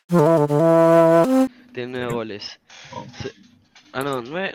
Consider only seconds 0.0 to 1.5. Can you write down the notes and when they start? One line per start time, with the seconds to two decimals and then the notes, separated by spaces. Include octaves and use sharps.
0.10 F3
0.19 D3
0.26 E3
0.37 D3
0.48 D3
0.60 E3
1.24 C4